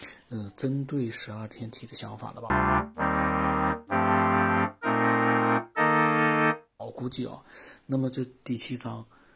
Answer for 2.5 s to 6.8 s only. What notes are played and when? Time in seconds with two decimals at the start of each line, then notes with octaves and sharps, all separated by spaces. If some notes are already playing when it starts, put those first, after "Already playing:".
Already playing: D2 C3 G3 D4 F4
2.96 D#2 D#3 G3 C4 D#4
3.89 G2 F3 A3 C4 G4
4.82 A#2 A3 C4 D#4 A#4
5.76 D#3 A#3 D#4 A4 D#5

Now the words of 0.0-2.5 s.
呃，针对十二天体的想法了吧？